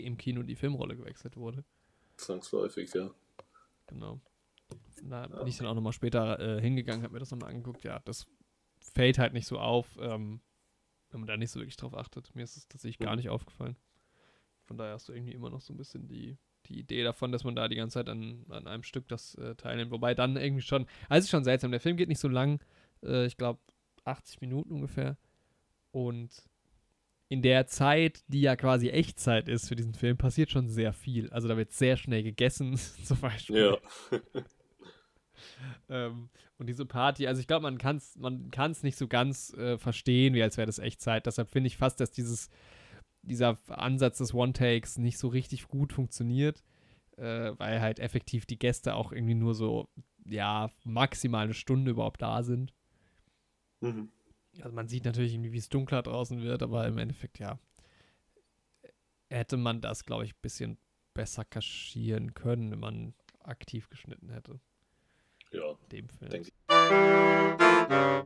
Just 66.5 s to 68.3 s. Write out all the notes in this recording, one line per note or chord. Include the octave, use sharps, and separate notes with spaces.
E3 D5
E3 G3
E3 F3 A3 A#3 E4 F4
G2 C#3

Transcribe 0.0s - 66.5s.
im Kino die Filmrolle gewechselt wurde. Zwangsläufig, ja. Genau. Da bin ich dann auch nochmal später äh, hingegangen, habe mir das nochmal angeguckt. Ja, das fällt halt nicht so auf, ähm, wenn man da nicht so wirklich drauf achtet. Mir ist es tatsächlich gar nicht aufgefallen. Von daher hast du irgendwie immer noch so ein bisschen die die Idee davon, dass man da die ganze Zeit an, an einem Stück das äh, teilnimmt. Wobei dann irgendwie schon, also es ist schon seltsam, der Film geht nicht so lang, äh, ich glaube 80 Minuten ungefähr. Und in der Zeit, die ja quasi Echtzeit ist für diesen Film, passiert schon sehr viel. Also da wird sehr schnell gegessen, zum Beispiel. Ja. ähm, und diese Party, also ich glaube, man kann es man kann's nicht so ganz äh, verstehen, wie als wäre das Echtzeit. Deshalb finde ich fast, dass dieses dieser Ansatz des One-Takes nicht so richtig gut funktioniert, äh, weil halt effektiv die Gäste auch irgendwie nur so, ja, maximal eine Stunde überhaupt da sind. Mhm. Also man sieht natürlich irgendwie, wie es dunkler draußen wird, aber im Endeffekt, ja, hätte man das, glaube ich, ein bisschen besser kaschieren können, wenn man aktiv geschnitten hätte. Ja, denke